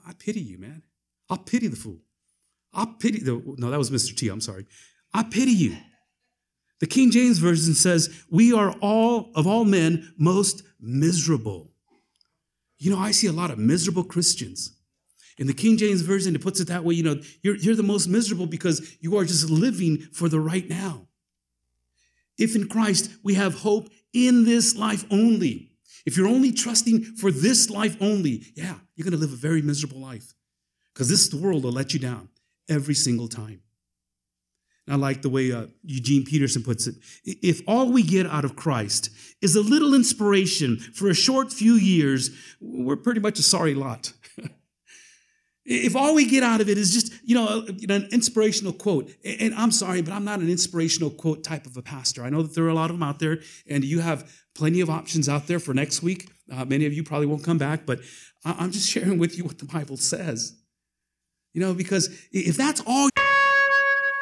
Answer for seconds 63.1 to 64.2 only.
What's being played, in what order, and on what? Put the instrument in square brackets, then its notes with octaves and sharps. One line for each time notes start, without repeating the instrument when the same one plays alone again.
[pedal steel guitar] C#5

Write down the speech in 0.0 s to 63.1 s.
I pity you, man. I'll pity the fool. I'll pity the, no, that was Mr. T, I'm sorry. I pity you. The King James Version says, We are all, of all men, most miserable. You know, I see a lot of miserable Christians. In the King James Version, it puts it that way, you know, you're, you're the most miserable because you are just living for the right now. If in Christ we have hope in this life only, if you're only trusting for this life only, yeah, you're going to live a very miserable life because this world will let you down every single time. I like the way uh, Eugene Peterson puts it. If all we get out of Christ is a little inspiration for a short few years, we're pretty much a sorry lot. if all we get out of it is just, you know, an inspirational quote, and I'm sorry, but I'm not an inspirational quote type of a pastor. I know that there are a lot of them out there, and you have plenty of options out there for next week. Uh, many of you probably won't come back, but I'm just sharing with you what the Bible says. You know, because if that's all